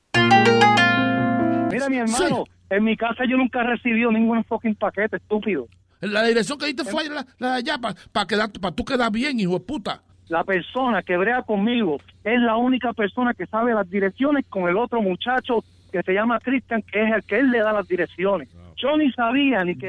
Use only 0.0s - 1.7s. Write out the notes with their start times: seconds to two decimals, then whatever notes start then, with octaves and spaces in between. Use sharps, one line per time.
0.14 A#2 F4
0.31 G#3 G4
0.45 A#4
0.56 G#3
0.61 G#4
0.76 C4 F4
0.97 C4
1.18 A#2
1.39 E4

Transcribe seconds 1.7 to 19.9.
Mira, mi hermano, Sí. En mi casa yo nunca he recibido ningún fucking paquete, estúpido. La dirección que diste fue la, la de allá para pa para tú quedar bien, hijo de puta. La persona que brea conmigo es la única persona que sabe las direcciones con el otro muchacho que se llama Christian, que es el que él le da las direcciones. Yo ni sabía ni que...